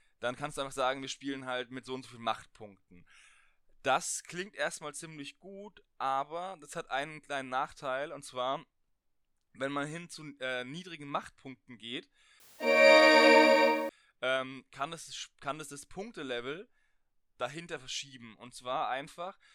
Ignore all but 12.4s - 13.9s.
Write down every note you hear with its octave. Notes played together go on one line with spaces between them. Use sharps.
A#3 D#4 C#5 A#5 D7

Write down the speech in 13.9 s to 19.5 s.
ähm, kann, es, kann es das Punktelevel dahinter verschieben. Und zwar einfach,